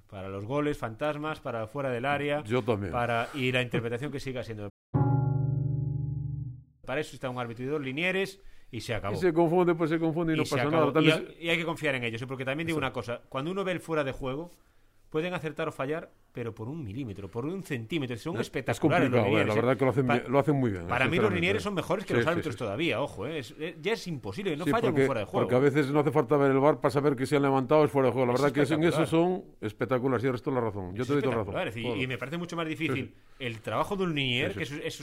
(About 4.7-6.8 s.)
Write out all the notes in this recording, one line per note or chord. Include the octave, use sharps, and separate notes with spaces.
D1 B2 D3 C#4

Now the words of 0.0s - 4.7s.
Para los goles, fantasmas, para fuera del área. Yo también. Para, y la interpretación que siga siendo.